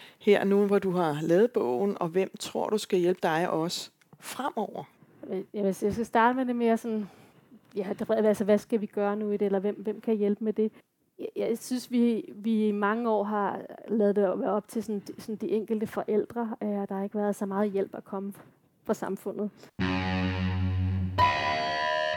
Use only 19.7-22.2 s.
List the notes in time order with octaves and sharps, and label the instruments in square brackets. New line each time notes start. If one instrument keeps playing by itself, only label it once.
[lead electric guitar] F#2
[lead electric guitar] D#5 F5 [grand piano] B5